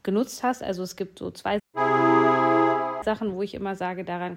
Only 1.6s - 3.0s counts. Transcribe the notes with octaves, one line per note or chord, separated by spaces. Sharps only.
C3 E4 G#4